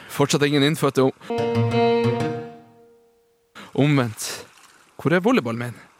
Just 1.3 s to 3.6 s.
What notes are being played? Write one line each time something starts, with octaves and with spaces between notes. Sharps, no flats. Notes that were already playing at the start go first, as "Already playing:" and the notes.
Already playing: A#3
D3
A#2
B2 A#3
B2
D#3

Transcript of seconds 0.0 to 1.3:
Fortsatt ingen innfødte om-